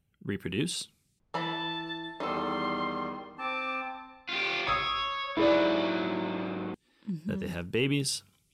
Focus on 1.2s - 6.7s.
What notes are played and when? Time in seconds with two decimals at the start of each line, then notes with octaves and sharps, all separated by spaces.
1.34 E3 A5 B5
2.20 E2 D#3 G3 D#4 A4 C6
3.38 C4 A5 D6
4.29 F4 G4
4.67 C#5 D#6 E6
5.37 G#2 F#3 E4 G#4 D5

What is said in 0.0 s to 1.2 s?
reproduce,